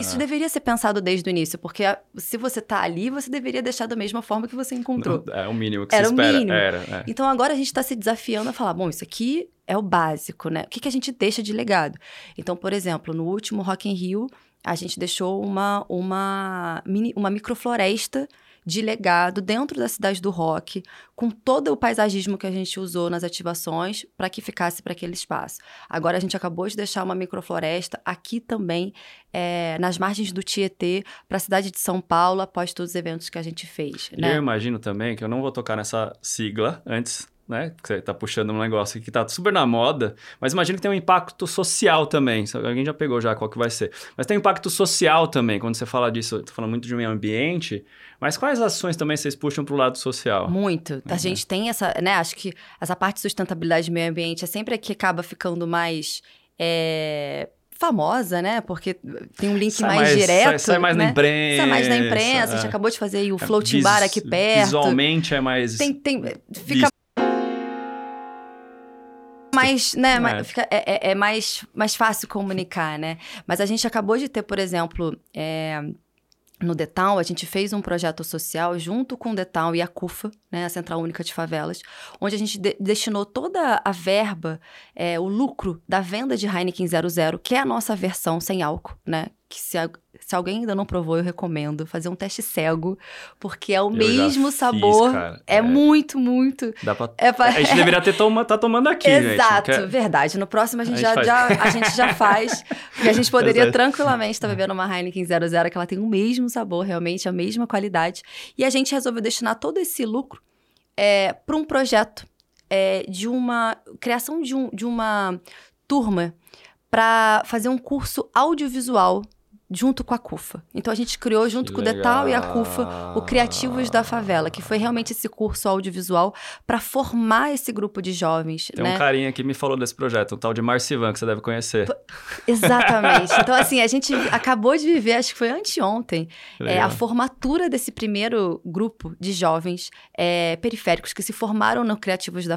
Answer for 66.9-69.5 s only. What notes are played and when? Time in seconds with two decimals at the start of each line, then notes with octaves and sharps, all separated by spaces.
67.17 A#3 C4 F4 F#4 G#4 C5